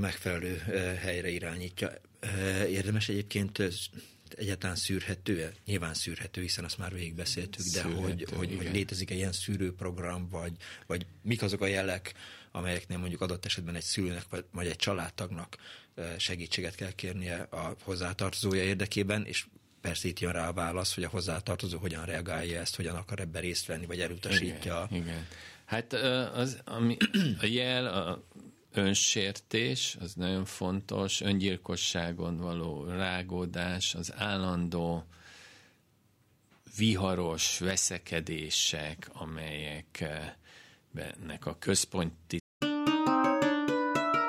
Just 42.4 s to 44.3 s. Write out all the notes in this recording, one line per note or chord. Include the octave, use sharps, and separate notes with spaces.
D4
D#4
C4
C#5
D4
B4
E5
A#4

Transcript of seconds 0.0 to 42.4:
megfelelő helyre irányítja. Érdemes egyébként egyáltalán szűrhető Nyilván szűrhető, hiszen azt már végigbeszéltük, de szűrhető, hogy, hogy, hogy létezik egy ilyen szűrőprogram, vagy, vagy mik azok a jelek, amelyeknél mondjuk adott esetben egy szülőnek, vagy, vagy egy családtagnak segítséget kell kérnie a hozzátartozója érdekében, és persze itt jön rá a válasz, hogy a hozzátartozó hogyan reagálja ezt, hogyan akar ebben részt venni, vagy elutasítja. Igen, igen. Hát az, ami, a jel, a önsértés, az nagyon fontos, öngyilkosságon való rágódás, az állandó viharos veszekedések, amelyek ennek a központi